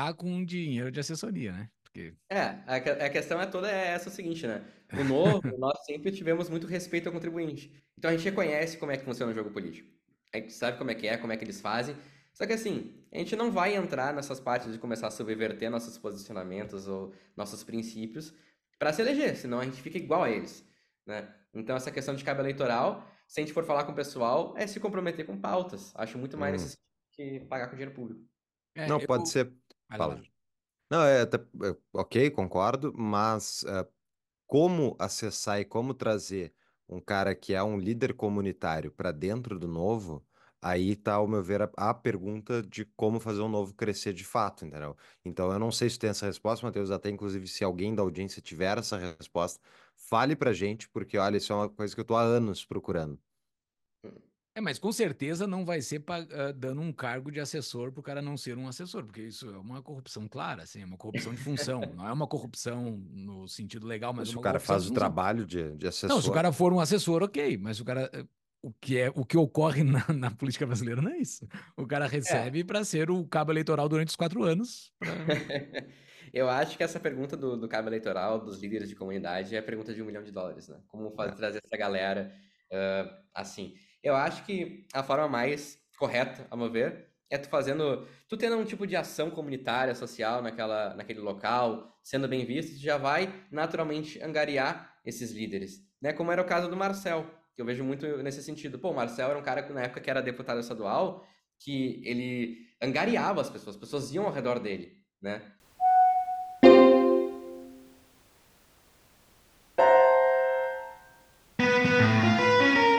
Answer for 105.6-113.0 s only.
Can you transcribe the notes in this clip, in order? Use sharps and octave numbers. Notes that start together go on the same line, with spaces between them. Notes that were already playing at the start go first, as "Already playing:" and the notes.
F#5
C4 F4 G4 C5
C5 E5 F#5 A5 A#5
B3
B3
A2
F4
B4
C#4
A#4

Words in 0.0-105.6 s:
pagar com dinheiro de assessoria, né? Porque É, a, a questão é toda essa o seguinte, né? O novo, nós sempre tivemos muito respeito ao contribuinte. Então a gente reconhece como é que funciona o jogo político. A gente sabe como é que é, como é que eles fazem. Só que assim, a gente não vai entrar nessas partes de começar a subverter nossos posicionamentos ou nossos princípios para se eleger, senão a gente fica igual a eles, né? Então essa questão de cabo eleitoral, se a gente for falar com o pessoal, é se comprometer com pautas. Acho muito mais Hum. nesse sentido que pagar com dinheiro público. é, Não, eu... pode ser. Fala. Não, é, até- é, ok, concordo, mas é, como acessar e como trazer um cara que é um líder comunitário para dentro do novo, aí tá, ao meu ver, a, a pergunta de como fazer o novo crescer de fato, entendeu? Então, eu não sei se tem essa resposta, Matheus, até inclusive se alguém da audiência tiver essa resposta, fale pra gente, porque olha, isso é uma coisa que eu tô há anos procurando. É, mas com certeza não vai ser pa- ah, dando um cargo de assessor para o cara não ser um assessor, porque isso é uma corrupção clara, assim, é uma corrupção de função. Não é uma corrupção no sentido legal, mas Se é o cara faz o trabalho de, de Não, se o assessor, cara for um assessor, ok, mas o cara. eh, O que é o que ocorre na, na política brasileira não é isso. O cara É, recebe para ser o cabo eleitoral durante os quatro anos. pra- Eu acho que essa pergunta do, do cabo eleitoral, dos líderes de comunidade, é a pergunta de um milhão de dólares, né? Como fazer, é. trazer essa galera ah, assim. Eu acho que a forma mais correta, a meu ver, é tu fazendo, tu tendo um tipo de ação comunitária, social naquela, naquele local, sendo bem visto, tu já vai naturalmente angariar esses líderes, né? Como era o caso do Marcel, que eu vejo muito nesse sentido. Pô, o Marcel era um cara que na época que era deputado estadual, que ele angariava as pessoas, as pessoas iam ao redor dele, né?